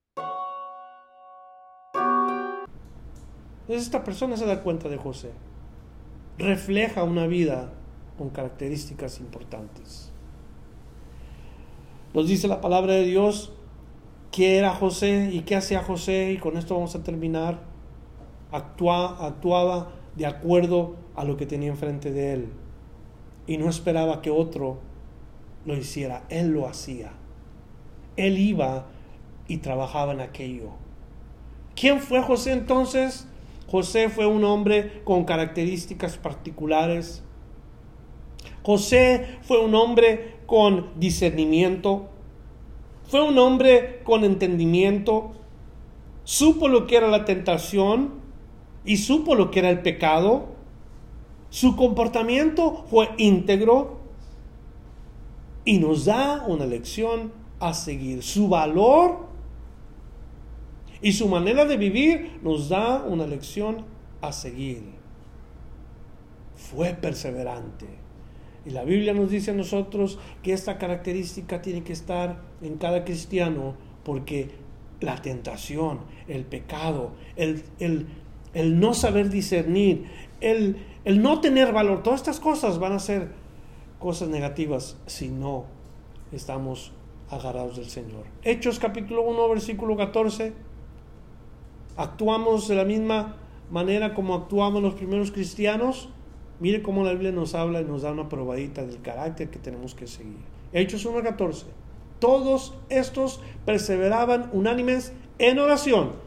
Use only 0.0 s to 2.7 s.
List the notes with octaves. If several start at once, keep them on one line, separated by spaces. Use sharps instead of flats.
C#5 F#5 C#6
B3 F#4 G4 C#5
G5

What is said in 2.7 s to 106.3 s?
Entonces esta persona se da cuenta de José, refleja una vida con características importantes. Nos dice la palabra de Dios qué era José y qué hacía José, y con esto vamos a terminar, actuaba de acuerdo a lo que tenía enfrente de él y no esperaba que otro lo hiciera, él lo hacía. Él iba y trabajaba en aquello. ¿Quién fue José entonces? José fue un hombre con características particulares. José fue un hombre con discernimiento. Fue un hombre con entendimiento, supo lo que era la tentación y supo lo que era el pecado. Su comportamiento fue íntegro y nos da una lección a seguir. Su valor y su manera de vivir nos da una lección a seguir. Fue perseverante. Y la Biblia nos dice a nosotros que esta característica tiene que estar en cada cristiano porque la tentación, el pecado, el, el, no saber discernir, el, el no tener valor, todas estas cosas van a ser cosas negativas si no estamos agarrados del Señor. Hechos capítulo 1, versículo 14. Actuamos de la misma manera como actuaban los primeros cristianos Mire cómo la Biblia nos habla y nos da una probadita del carácter que tenemos que seguir. Hechos 1.14. Todos estos perseveraban unánimes en oración